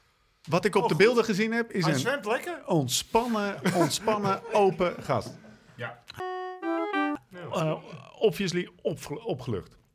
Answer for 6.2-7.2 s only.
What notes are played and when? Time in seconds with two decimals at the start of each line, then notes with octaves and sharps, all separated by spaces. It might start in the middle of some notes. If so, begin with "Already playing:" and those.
Already playing: F#4
6.62 E4 G4
6.78 G#4
6.93 D4 G4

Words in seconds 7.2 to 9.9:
Eh, obviously opge- opgelucht.